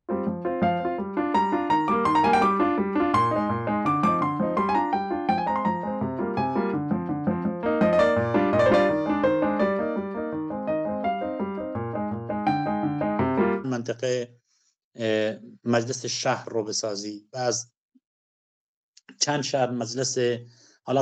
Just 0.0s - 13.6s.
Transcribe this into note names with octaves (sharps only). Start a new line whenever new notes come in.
G3 C4 F4
F3
C4 F4
F3 F5
C4
F4
G3
D4 F4
G3 A#5
D4 F4
D#3 A#5
G3 A#3 D6
D#3 C6
A#5
G3 A#3 G#5
G5
G3 D6
D4 F4
G3
D4 F4
A#2 C6
G#3 D#4
A#2
G#3 D#4
D3 D6
F3 C4 D#4 D6
D3 C6
F3 C4 D#4
G3 C6
G#5
D4 F4 A#5
G3 G5
D4 F4
F3 G5
G#5
G#3 C4 A#5
C6
F3 A#5
G#3 C4
C3
G3 A#3 F4
C3 G#5
G3 A#3 F4
D3
F3 C4
D3
F3 C4
F3
A#3 D#4
F3 D#5
D#5
A#3 D#4 D5
A#2
G3 D4 F4
A#2 D#5
D5
C5
G3 D4 F4 D5
D#3
G#3 D4
D#3 C5
G#3 D4
G3 D5
A#3 D#4
G3
A#3 D#4
D#3
G#3 C4
D#3 D#5
G#3 C4
G3 F5
C4 D#4
G3
C4 D#4
A#2
G#3 D#4
A#2
G#3 D#4
D3 G5
G#3 D#4
D3
G#3 D#4
C3
G3 A#3 F4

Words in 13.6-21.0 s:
منطقه مجلس شهر رو بسازی و از چند شهر مجلس حالا